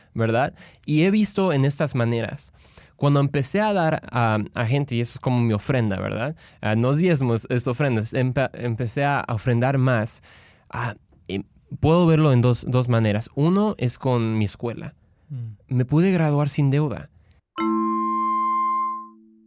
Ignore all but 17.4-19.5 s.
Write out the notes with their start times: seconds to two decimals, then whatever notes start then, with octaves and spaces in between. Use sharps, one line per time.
17.58 A3 E4 C6